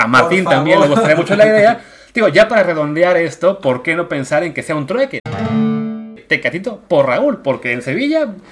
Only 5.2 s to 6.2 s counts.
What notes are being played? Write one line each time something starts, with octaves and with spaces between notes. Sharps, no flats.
D#3
G2
A3
D3